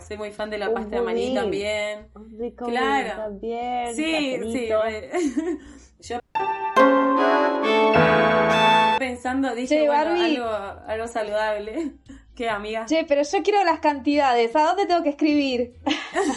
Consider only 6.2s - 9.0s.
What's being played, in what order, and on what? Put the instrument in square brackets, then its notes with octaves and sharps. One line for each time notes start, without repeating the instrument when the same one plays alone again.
[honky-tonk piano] G4 A5
[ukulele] C#4 C5
[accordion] D4 E4 F#4 [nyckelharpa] G#4
[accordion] A3 C#6 [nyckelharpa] D4 A4
[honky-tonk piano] E2 F5 E7 [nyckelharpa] B4
[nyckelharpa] B4 A5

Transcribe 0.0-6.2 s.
Soy muy fan de la pasta de maní también. claro. También, sí, sí. Yo